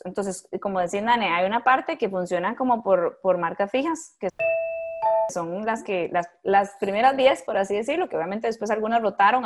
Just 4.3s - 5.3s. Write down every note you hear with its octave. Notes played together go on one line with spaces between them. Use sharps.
E5 E7
E5 A5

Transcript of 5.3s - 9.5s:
son las que las, las primeras 10, por así decirlo, que obviamente después algunas rotaron,